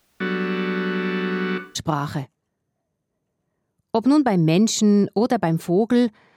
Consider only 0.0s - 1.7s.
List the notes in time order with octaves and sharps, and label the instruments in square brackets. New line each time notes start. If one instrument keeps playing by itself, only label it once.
[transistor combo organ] F#3 G3 B3 D4 F#4 A4